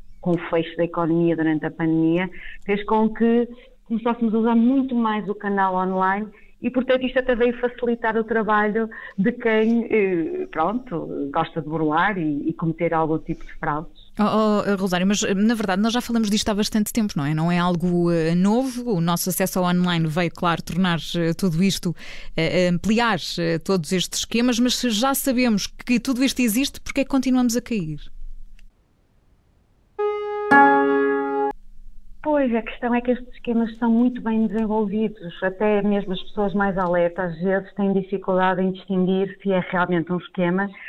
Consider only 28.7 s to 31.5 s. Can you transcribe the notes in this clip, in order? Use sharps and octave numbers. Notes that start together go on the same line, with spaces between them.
G#4
C#4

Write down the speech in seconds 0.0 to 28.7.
Com o fecho da economia durante a pandemia, fez com que começássemos a usar muito mais o canal online e, portanto, isto até veio facilitar o trabalho de quem, eh, pronto, gosta de burlar e, e cometer algum tipo de fraudes. Oh, oh, Rosário, mas na verdade nós já falamos disto há bastante tempo, não é? Não é algo uh, novo. O nosso acesso ao online veio, claro, tornar uh, tudo isto, uh, ampliar todos estes esquemas, mas já sabemos que tudo isto existe, porque é que continuamos a cair?